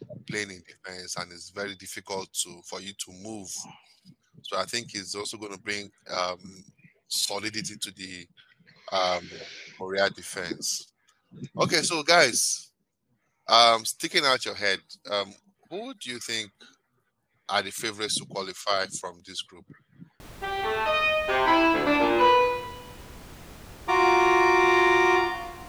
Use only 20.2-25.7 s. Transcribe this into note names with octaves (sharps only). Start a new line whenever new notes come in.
G4
A3
D#5
C3
E4
D2
D4
A#2
B4
F4 F#4 A#5 D6